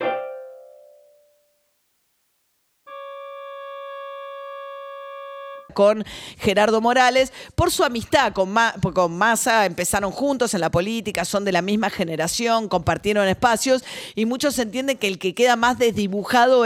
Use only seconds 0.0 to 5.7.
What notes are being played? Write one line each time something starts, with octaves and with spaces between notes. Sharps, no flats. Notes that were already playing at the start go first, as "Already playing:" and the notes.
C5 D5 E5 F5 G5
C#5 D6